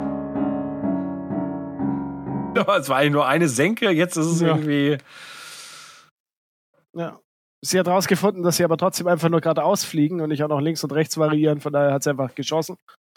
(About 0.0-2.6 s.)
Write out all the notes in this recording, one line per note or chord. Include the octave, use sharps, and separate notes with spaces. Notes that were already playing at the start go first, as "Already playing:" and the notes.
Already playing: D2 D3 G#3 C#4
D2 D3 G#3 C#4
F#2 D3 F#3 C#4 E4
F#2 D3 F#3 C#4 E4
C#2 C#3 F#3
C#2 C#3 F#3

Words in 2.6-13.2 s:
genau, es war eigentlich nur eine Senke, jetzt ist es ja. irgendwie. Ja. Sie hat herausgefunden, dass sie aber trotzdem einfach nur geradeaus fliegen und nicht auch noch links und rechts variieren, von daher hat sie einfach geschossen.